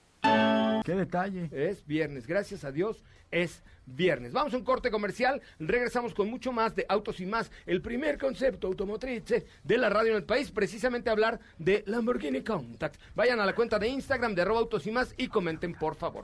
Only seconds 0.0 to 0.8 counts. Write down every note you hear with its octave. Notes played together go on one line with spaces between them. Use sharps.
A2 A3 C#4 G4 C#5 A5 G#6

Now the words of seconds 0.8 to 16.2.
Qué detalle. Es viernes, gracias a Dios, es viernes. Vamos a un corte comercial, regresamos con mucho más de Autos y más, el primer concepto automotriz de la radio en el país, precisamente hablar de Lamborghini Contact. Vayan a la cuenta de Instagram de arroba autos y más y comenten, por favor.